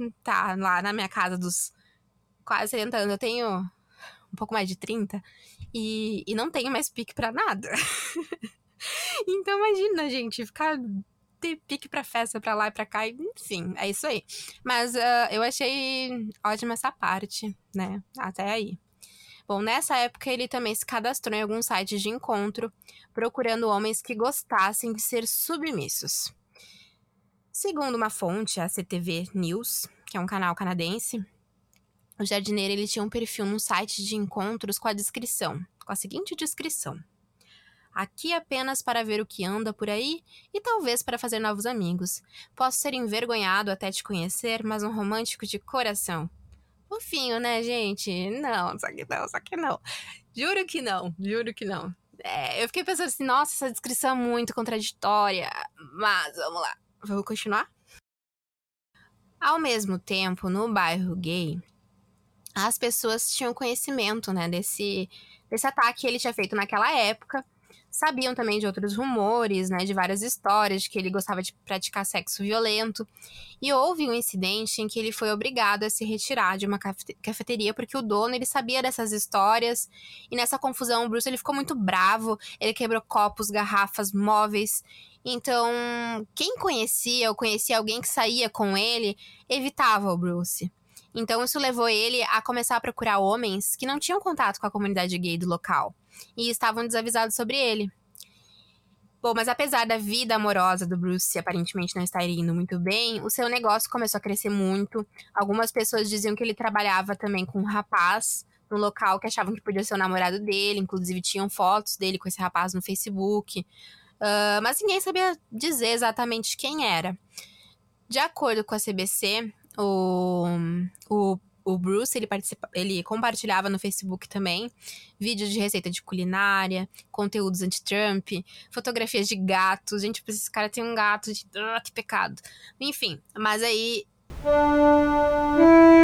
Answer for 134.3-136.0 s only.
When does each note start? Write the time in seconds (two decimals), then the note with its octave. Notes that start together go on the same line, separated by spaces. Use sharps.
134.44 D4
135.57 E4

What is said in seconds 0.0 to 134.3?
tá lá na minha casa dos quase 30 anos. Eu tenho um pouco mais de 30 e, e não tenho mais pique para nada. então, imagina, gente, ficar ter pique pra festa, pra lá e pra cá, enfim, é isso aí. Mas uh, eu achei ótima essa parte, né? Até aí. Bom, nessa época ele também se cadastrou em alguns sites de encontro, procurando homens que gostassem de ser submissos. Segundo uma fonte, a CTV News, que é um canal canadense, o jardineiro ele tinha um perfil num site de encontros com a descrição, com a seguinte descrição: Aqui apenas para ver o que anda por aí e talvez para fazer novos amigos. Posso ser envergonhado até te conhecer, mas um romântico de coração. Fofinho, né, gente? Não, só que não, só que não. Juro que não, juro que não. É, eu fiquei pensando assim, nossa, essa descrição é muito contraditória. Mas vamos lá, vamos continuar? Ao mesmo tempo, no bairro gay, as pessoas tinham conhecimento, né, desse, desse ataque que ele tinha feito naquela época Sabiam também de outros rumores, né, de várias histórias de que ele gostava de praticar sexo violento. E houve um incidente em que ele foi obrigado a se retirar de uma cafeteria porque o dono ele sabia dessas histórias. E nessa confusão, o Bruce ele ficou muito bravo. Ele quebrou copos, garrafas, móveis. Então, quem conhecia ou conhecia alguém que saía com ele evitava o Bruce. Então, isso levou ele a começar a procurar homens que não tinham contato com a comunidade gay do local e estavam desavisados sobre ele. Bom, mas apesar da vida amorosa do Bruce aparentemente não estar indo muito bem, o seu negócio começou a crescer muito. Algumas pessoas diziam que ele trabalhava também com um rapaz no local que achavam que podia ser o namorado dele, inclusive tinham fotos dele com esse rapaz no Facebook. Uh, mas ninguém sabia dizer exatamente quem era. De acordo com a CBC, o, o o Bruce, ele, participa, ele compartilhava no Facebook também vídeos de receita de culinária, conteúdos anti-Trump, fotografias de gatos. Gente, esse cara tem um gato, de, uh, que pecado. Enfim, mas aí